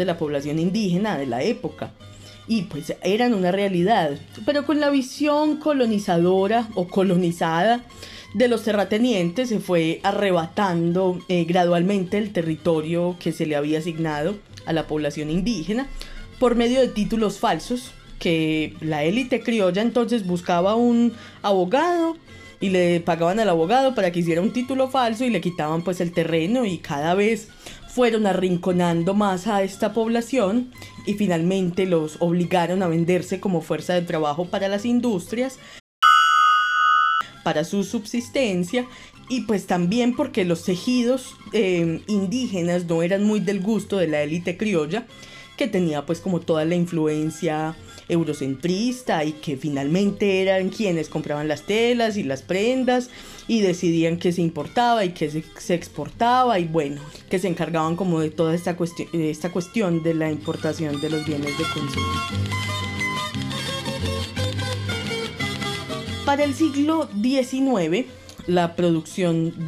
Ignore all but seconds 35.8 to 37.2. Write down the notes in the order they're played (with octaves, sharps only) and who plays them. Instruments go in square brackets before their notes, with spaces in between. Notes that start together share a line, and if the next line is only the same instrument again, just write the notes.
[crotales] D#6 E6 F#6 F#7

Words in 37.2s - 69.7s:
para su subsistencia y pues también porque los tejidos eh, indígenas no eran muy del gusto de la élite criolla que tenía pues como toda la influencia eurocentrista y que finalmente eran quienes compraban las telas y las prendas y decidían qué se importaba y qué se, exportaba y bueno, que se encargaban como de toda esta, cuestión, esta cuestión de la importación de los bienes de consumo. Para el siglo XIX, la producción